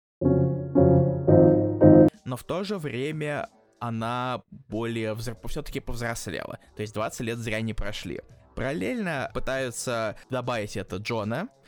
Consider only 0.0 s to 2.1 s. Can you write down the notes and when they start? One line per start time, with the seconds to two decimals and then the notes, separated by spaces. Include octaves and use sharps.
0.21 F2 C#3 F#3 C#4
0.75 F2 C#3 F#3 C#4
1.27 G#1 G#2 F3 C4 D#4
1.81 G#1 G#2 F3 C4 D#4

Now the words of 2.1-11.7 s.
но в то же время она более взр... все-таки повзрослела. То есть 20 лет зря не прошли. Параллельно пытаются добавить это Джона,